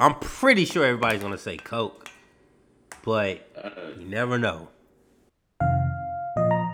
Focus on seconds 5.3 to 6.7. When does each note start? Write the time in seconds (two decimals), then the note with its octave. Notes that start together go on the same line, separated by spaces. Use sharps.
5.60 F2 C3 D#3 F5
6.36 A#2 F3 D#5
6.51 A#5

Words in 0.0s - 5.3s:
I'm pretty sure everybody's gonna say Coke, but uh, you never know.